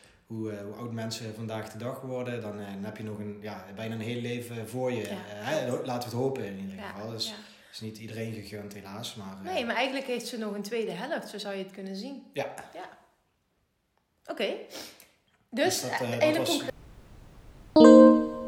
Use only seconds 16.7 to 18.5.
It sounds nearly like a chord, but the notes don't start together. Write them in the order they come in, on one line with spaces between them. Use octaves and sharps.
D#4 A#3 C5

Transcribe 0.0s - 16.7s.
hoe, uh, hoe oud mensen vandaag de dag worden, dan, uh, dan heb je nog een, ja, bijna een heel leven voor je. Ja. Laten we het hopen in ieder geval. Ja, dus ja. is niet iedereen gegund helaas. Maar, nee, maar eigenlijk heeft ze nog een tweede helft, zo zou je het kunnen zien. Ja. ja. Oké. Okay. Dus, dus dat, hele was, concreet.